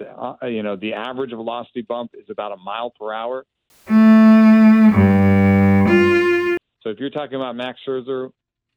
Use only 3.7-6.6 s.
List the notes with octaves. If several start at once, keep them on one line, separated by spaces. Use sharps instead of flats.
A3
G2
F4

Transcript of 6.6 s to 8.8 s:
So if you're talking about Max Scherzer